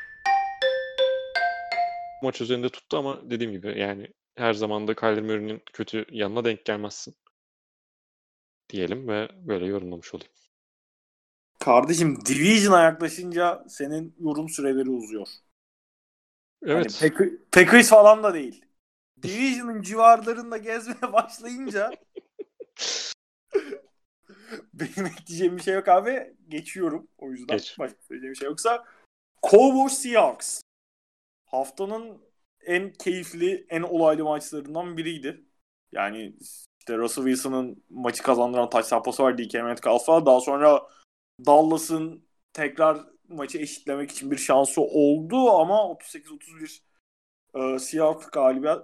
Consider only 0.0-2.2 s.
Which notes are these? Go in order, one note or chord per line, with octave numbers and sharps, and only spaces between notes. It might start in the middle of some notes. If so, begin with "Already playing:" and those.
Already playing: A6
G5 A#6
C5 A6
C5
F5 G6
F5